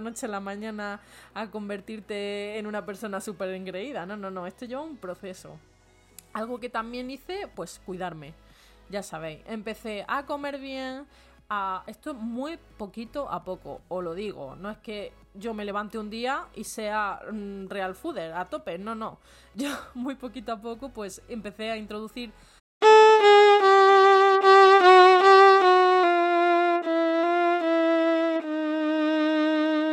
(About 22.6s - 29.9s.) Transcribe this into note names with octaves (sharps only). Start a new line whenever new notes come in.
A4
G#4
G4
G4
F#4
G4
F#4
F4
E4
F4
E4
D#4